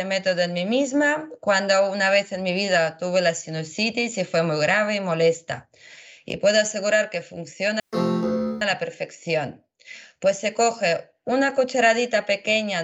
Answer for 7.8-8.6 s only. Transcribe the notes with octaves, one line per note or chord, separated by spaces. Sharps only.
C3 F3 A3
D2